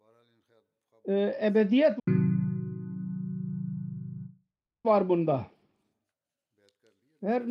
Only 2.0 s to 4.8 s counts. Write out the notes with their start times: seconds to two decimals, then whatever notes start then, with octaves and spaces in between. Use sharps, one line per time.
2.07 A2 C3 D#3 F#3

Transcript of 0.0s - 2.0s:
e, ebediyet